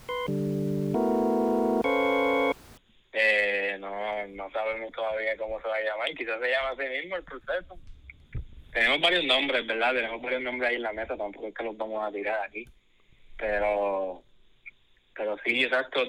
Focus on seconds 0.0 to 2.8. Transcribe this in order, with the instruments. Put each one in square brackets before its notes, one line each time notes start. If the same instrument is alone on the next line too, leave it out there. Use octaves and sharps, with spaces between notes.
[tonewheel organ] B4 C6
D3 G3
A3 B3 E4 F#4 A#4
C#4 A4 B4 C5 F5 C#6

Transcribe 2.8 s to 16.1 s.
Eh, no, no sabemos todavía cómo se va a llamar. Quizás se llama así mismo el proceso. Tenemos varios nombres, ¿verdad? Tenemos varios nombres ahí en la mesa. Tampoco es que los vamos a tirar aquí. Pero, pero sí, exacto.